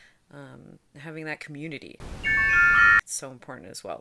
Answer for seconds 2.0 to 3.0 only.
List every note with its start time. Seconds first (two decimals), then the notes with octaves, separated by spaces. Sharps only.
2.24 G6 A6 C#7 F7
2.37 C#6
2.49 F6 A6 D#7
2.74 D6 E6 F6 A6 A#6 D#7